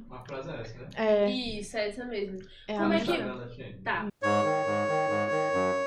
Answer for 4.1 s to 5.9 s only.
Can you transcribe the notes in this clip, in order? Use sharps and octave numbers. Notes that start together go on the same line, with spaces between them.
G#2 C#5
D#3
G#2
D#3
G#2
D#3
F#2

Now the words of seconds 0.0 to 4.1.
Uma frase é essa, né? É, Isso, é essa mesmo. é Como a é que-. Tá.